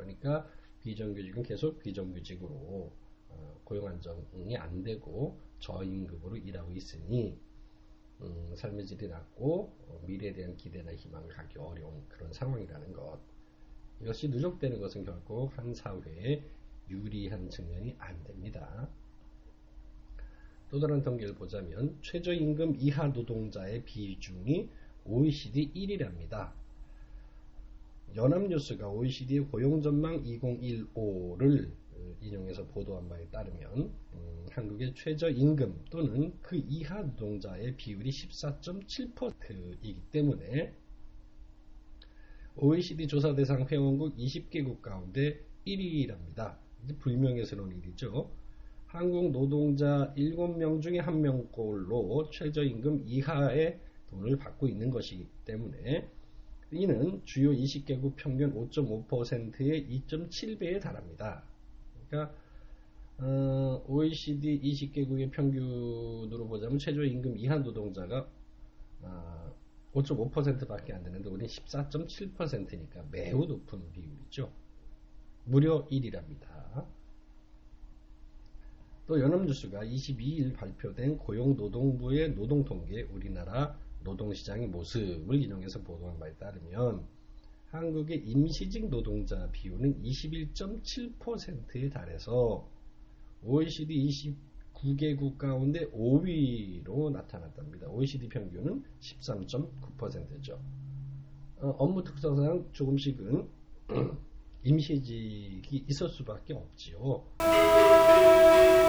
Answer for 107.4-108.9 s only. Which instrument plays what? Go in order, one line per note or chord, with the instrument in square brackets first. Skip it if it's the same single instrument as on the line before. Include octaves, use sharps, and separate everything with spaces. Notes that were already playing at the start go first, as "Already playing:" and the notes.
Already playing: [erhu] E4
[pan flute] G#4
G4
F4
F#4
F#4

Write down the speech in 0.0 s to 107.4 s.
그러니까 비정규직은 계속 비정규직으로 어, 고용 안정이 안 되고 저임금으로 일하고 있으니 음, 삶의 질이 낮고 어, 미래에 대한 기대나 희망을 갖기 어려운 그런 상황이라는 것. 이것이 누적되는 것은 결국 한 사회에 유리한 측면이 안 됩니다. 또 다른 통계를 보자면 최저임금 이하 노동자의 비중이 OECD 1위랍니다. 연합뉴스가 OECD의 고용전망 2015를 인용해서 보도한 바에 따르면 음, 한국의 최저임금 또는 그 이하 노동자의 비율이 14.7%이기 때문에 OECD 조사 대상 회원국 20개국 가운데 1위랍니다. 불명예스러운 일이죠. 한국 노동자 7명 중에 1명꼴로 최저임금 이하의 돈을 받고 있는 것이기 때문에 이는 주요 20개국 평균 5.5%의 2.7배에 달합니다. 그러니까 어, OECD 20개국의 평균으로 보자면 최저임금 이하 노동자가 어, 5.5%밖에 안 되는데 우리는 14.7%니까 매우 높은 비율이죠. 무려 1이랍니다. 또 연합뉴스가 22일 발표된 고용노동부의 노동통계 우리나라 노동시장의 모습을 인용해서 보도한 바에 따르면 한국의 임시직 노동자 비율은 21.7%에 달해서 OECD 29개국 가운데 5위로 나타났답니다. OECD 평균은 13.9%죠. 어, 업무 특성상 조금씩은 임시직이 있을 수밖에 없지요.